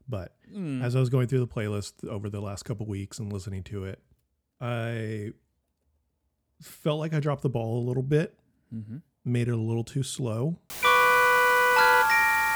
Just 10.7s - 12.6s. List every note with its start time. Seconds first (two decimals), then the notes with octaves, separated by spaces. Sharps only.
10.83 B4 C#6 D6 D7
11.76 A5 F6 G#6
12.10 A#6 D7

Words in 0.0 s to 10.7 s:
But hmm. as I was going through the playlist over the last couple weeks and listening to it, I felt like I dropped the ball a little bit, mm-hmm. made it a little too slow.